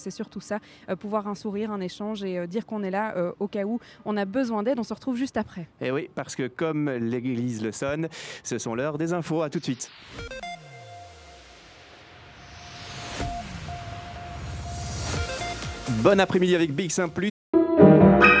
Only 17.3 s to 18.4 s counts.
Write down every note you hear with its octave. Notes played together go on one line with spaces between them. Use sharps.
E4
D#3 G3 G#3 D#4
C#2 G3
D#6 F#6 G6 A#6 D7 D#7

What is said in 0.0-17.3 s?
c'est surtout ça, pouvoir un sourire, un échange et dire qu'on est là au cas où on a besoin d'aide. On se retrouve juste après. Et eh oui, parce que comme l'église le sonne, ce sont l'heure des infos. À tout de suite. Bon après-midi avec BX1⁇